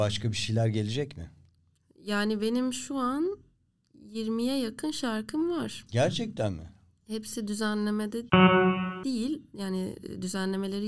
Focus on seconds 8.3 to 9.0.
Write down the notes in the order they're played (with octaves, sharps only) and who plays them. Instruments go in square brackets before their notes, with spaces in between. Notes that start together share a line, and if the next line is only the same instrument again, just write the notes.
[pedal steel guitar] F#3